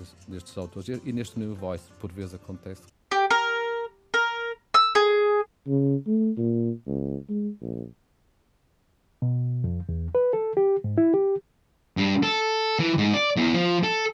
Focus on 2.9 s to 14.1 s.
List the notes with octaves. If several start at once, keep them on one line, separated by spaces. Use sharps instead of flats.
G4
A#4
A#4
E6
G#4
C#3
A3
A#2
C#2
G#3
A#1
B2
F2
E2
B4
A4
G4
G#2
E4
G4
G2
A4
E3
G#2
D5
E2
F3
A4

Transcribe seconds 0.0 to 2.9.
destes autores. E, e neste New Voice, por vezes acontece